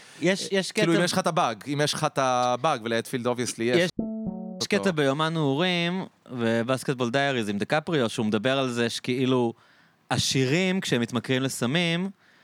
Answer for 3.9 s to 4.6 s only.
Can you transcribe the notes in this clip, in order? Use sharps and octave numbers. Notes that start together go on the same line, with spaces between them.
A3
F#3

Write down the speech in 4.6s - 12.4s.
אותו. יש קטע ביומן נעורים, ובסקטבול דייריז עם דקפריו, שהוא מדבר על זה שכאילו, עשירים, כשהם מתמכרים לסמים,